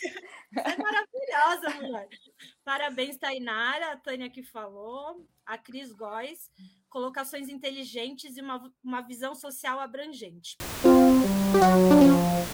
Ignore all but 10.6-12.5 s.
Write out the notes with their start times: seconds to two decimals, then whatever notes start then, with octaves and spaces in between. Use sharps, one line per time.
10.85 C4 F4
11.24 G3
11.54 G4
11.61 F#3 F#4
11.91 D4
12.01 F3 C#4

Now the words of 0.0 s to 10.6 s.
É maravilhosa, mulher. Parabéns, Tainara, a Tânia que falou, a Cris Góes. Colocações inteligentes e uma, uma visão social abrangente.